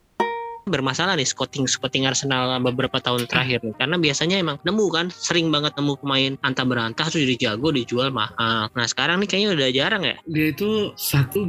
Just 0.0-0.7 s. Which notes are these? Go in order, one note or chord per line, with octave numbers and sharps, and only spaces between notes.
A#4